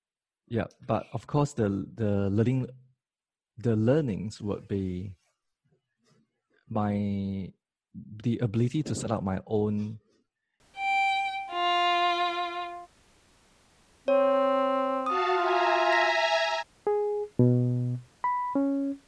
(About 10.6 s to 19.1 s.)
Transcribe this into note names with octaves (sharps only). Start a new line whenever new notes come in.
G5
F4
C4 C#5
F#4 F5 A5 D#6
F4 E5 G#5 A#5
A#6 B6
G#4
B2
B5
C#4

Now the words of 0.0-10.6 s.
Yeah but of course the the learning the learnings would be my the ability to set up my own